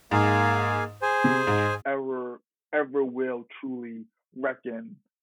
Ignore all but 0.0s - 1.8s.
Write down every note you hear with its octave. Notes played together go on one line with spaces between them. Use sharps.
G#2 A#3 G#4 F5 G#5
G#4 C5 G#5
C3
G#2